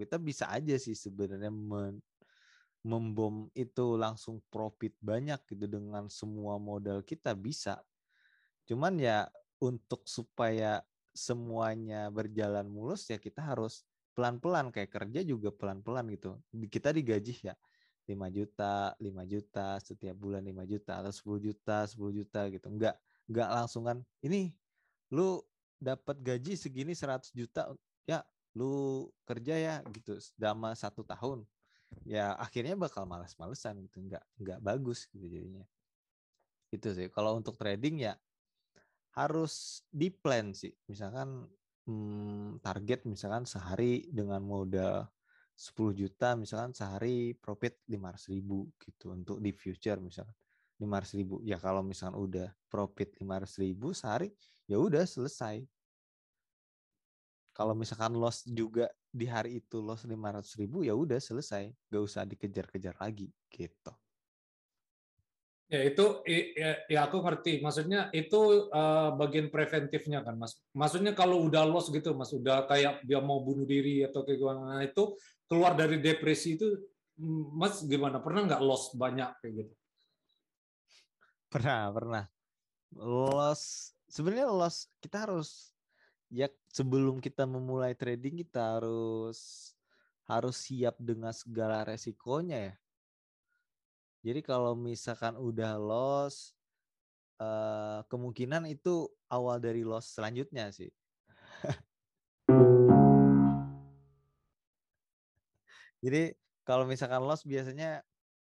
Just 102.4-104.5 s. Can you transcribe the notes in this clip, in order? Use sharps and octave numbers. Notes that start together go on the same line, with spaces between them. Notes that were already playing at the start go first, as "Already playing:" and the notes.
C3
B2
C#2 C#3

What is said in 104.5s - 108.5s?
Jadi kalau misalkan loss biasanya